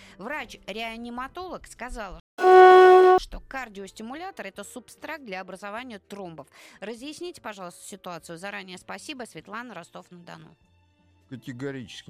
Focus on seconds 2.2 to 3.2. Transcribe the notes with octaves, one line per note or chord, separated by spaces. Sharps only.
F#4